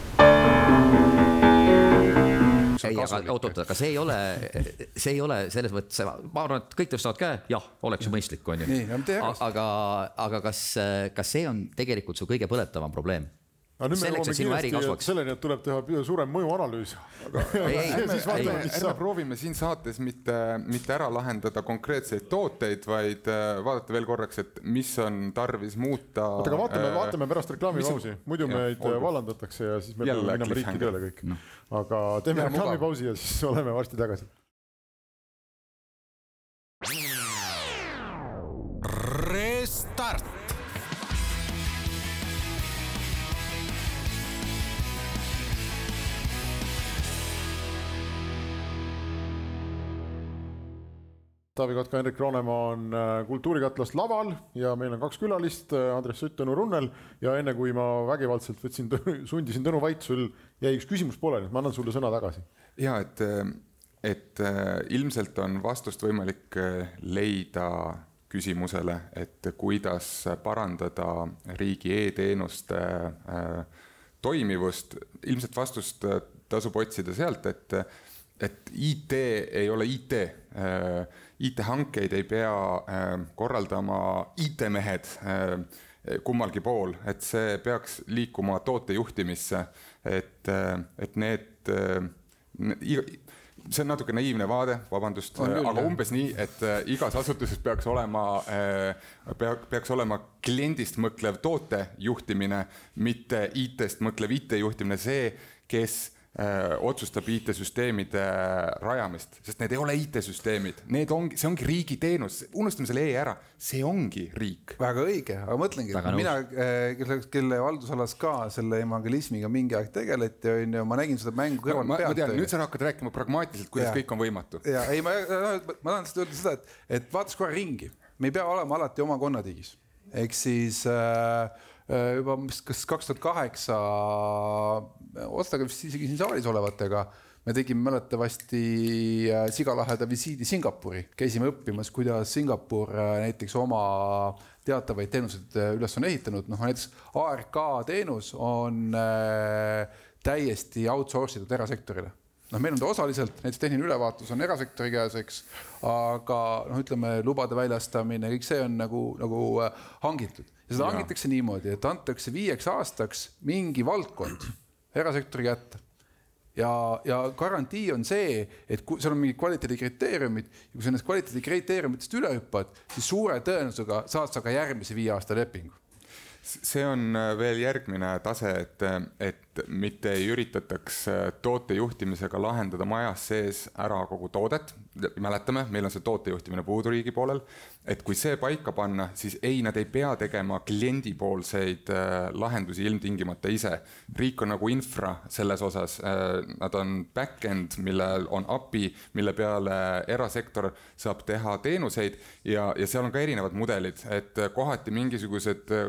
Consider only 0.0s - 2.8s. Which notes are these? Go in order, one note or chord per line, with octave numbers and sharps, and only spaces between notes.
D2 D5
E1
C3
E2
E2
E2
F#3
C2
C2
B2